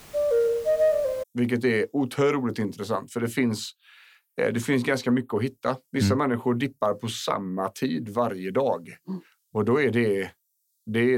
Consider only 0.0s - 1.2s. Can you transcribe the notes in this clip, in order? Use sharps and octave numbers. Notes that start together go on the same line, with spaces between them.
D5
A#4
D#5
D#5
D5
C5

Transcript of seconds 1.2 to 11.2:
Vilket är otroligt intressant, för det finns, det finns ganska mycket att hitta. Vissa Mm. människor dippar på samma tid varje dag. Mm. Och då är det, det,